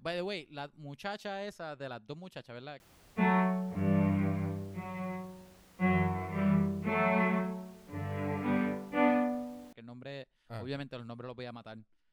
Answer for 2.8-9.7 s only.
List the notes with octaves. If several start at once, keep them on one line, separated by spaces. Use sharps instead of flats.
F#3 A3
G2 E3
F#3
F#2 E3 F#3
E3 G3
F#3 A3
G2 D3
G3 B3
B3 D4